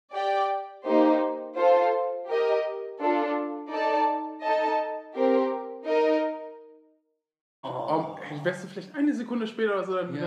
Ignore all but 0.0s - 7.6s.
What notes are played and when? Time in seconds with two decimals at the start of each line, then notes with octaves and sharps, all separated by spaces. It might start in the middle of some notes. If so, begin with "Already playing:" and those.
0.14 G4 D5 G5
0.85 A#3 D#4 G4 C5
1.57 F4 A4 C5
2.29 G4 A#4 D#5
3.01 D4 F4 A4
3.71 D#4 A4 D5 A5
4.43 D#4 A4 D#5 A5
5.15 C4 G4 A#4
5.87 D#4 A#4 D#5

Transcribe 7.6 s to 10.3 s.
Oh. Oh, wärst du vielleicht eine Sekunde später oder so, dann, Ja.